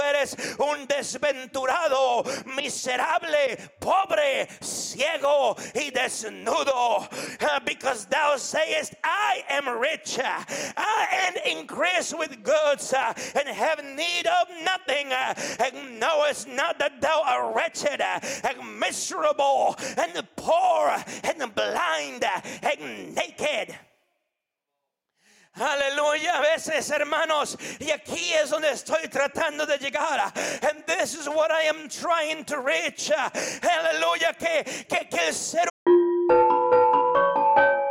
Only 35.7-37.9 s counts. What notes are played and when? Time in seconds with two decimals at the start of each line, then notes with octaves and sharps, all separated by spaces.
35.87 F4
36.29 B4 A5
36.50 B5
36.72 B4 A5
36.93 B5
37.15 C#5 C#6
37.36 A5
37.56 C#5 G#5